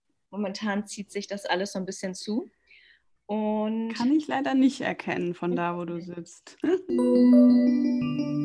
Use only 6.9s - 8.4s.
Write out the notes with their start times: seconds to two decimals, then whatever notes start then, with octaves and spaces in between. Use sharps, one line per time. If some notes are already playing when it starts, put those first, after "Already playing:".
Already playing: B3 F4
6.99 B4
7.15 B3
7.33 D5
7.50 B3
7.67 D4
7.85 D4
8.01 D3
8.19 D4